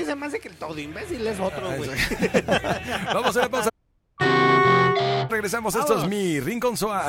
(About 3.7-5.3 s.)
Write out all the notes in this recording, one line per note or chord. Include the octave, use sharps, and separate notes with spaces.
C#3 E3 C4 F#4 G4 C#6
C3 F3
C3 D#5 F5